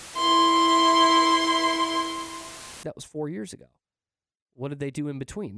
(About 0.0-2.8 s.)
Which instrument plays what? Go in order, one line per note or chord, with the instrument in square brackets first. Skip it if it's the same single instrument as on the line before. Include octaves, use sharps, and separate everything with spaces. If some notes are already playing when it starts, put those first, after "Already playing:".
[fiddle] E4 C6